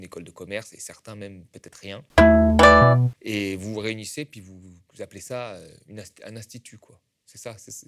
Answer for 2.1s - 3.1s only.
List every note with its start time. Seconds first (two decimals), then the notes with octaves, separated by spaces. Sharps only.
2.18 D#2 A3 E4
2.59 E3 D5
2.81 B2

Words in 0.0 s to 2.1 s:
école de commerce, et certains même peut-être rien.